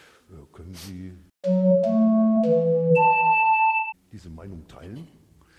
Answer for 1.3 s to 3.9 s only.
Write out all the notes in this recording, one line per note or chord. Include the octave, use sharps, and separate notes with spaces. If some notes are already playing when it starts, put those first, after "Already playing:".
F#3
A3
E3
A5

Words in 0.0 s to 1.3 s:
Äh, können Sie